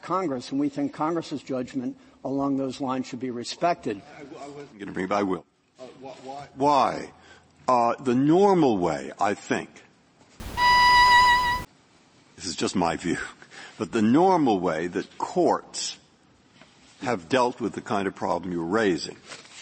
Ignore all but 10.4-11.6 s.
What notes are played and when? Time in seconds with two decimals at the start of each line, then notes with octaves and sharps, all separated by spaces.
10.60 B5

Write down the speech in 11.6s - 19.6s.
this is just my view, but the normal way that courts have dealt with the kind of problem you're raising